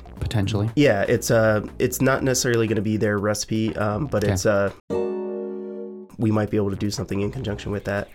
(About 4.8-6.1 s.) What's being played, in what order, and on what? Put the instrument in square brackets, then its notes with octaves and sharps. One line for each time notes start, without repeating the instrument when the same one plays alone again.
[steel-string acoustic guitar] G#3 F#4 A5 [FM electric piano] C#4 A#4 D5